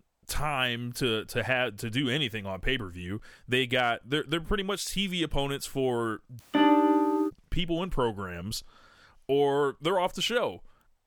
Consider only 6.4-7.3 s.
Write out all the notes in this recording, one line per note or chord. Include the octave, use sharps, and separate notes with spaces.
D4 D#4 G4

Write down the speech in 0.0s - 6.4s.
time to to have to do anything on pay per view. They got they're they're pretty much TV opponents for